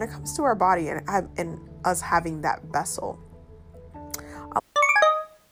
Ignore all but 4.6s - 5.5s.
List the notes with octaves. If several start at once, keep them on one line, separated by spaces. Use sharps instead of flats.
D5
C#6
D6
G#5
D#5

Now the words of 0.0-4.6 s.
it comes to our body and, and us having that vessel, a